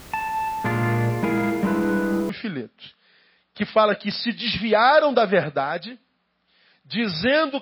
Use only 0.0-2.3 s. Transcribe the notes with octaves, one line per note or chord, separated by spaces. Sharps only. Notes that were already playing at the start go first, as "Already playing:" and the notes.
A5
A#2 G#3 D4 F4
G#3 E4 G#4 A#4 F5
G3 G#3 D4 E4 B4